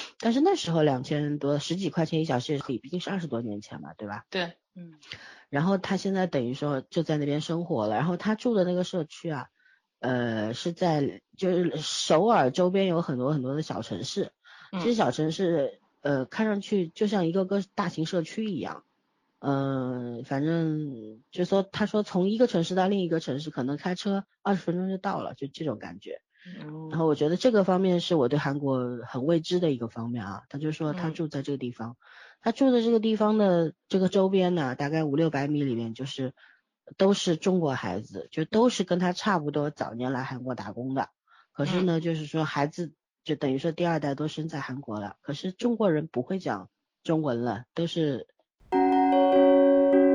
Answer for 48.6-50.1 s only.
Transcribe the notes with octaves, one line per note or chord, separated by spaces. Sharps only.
C#4 F#4 F#5 A#5
F#5 A#5
C#5
C#4 F#4 C#5
C#4 F#4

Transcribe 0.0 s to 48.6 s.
但是那时候两千多十几块钱一小时也可以，毕竟是二十多年前嘛，对吧？对，嗯。然后他现在等于说就在那边生活了，然后他住的那个社区啊，呃，是在就是首尔周边有很多很多的小城市，这些小城市呃看上去就像一个个大型社区一样。嗯，反正就说，他说从一个城市到另一个城市，可能开车二十分钟就到了，就这种感觉。然后我觉得这个方面是我对韩国很未知的一个方面啊。他就说他住在这个地方，他住的这个地方的这个周边呢，大概五六百米里面就是都是中国孩子，就都是跟他差不多早年来韩国打工的。可是呢，就是说孩子就等于说第二代都生在韩国了，可是中国人不会讲中文了，都是。